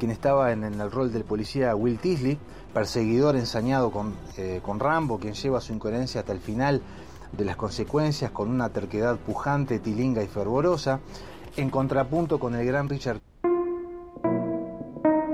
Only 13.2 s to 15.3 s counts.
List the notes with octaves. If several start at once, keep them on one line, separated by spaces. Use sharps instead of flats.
F4
B2 F#3 A#3 E4
D#4